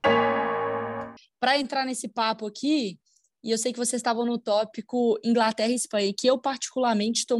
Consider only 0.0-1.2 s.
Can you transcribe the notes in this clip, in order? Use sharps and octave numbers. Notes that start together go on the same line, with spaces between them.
A1 A#3 C#5 G#5 B6 F7